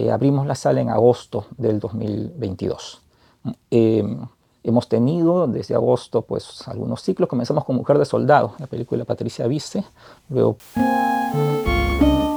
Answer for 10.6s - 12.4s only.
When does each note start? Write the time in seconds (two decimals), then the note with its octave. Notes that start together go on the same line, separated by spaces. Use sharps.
10.77 A#3 C4 G#5
11.34 D3 A4
11.66 G1 C#2 F4 C#6
12.01 C2 C#4 D4 D#5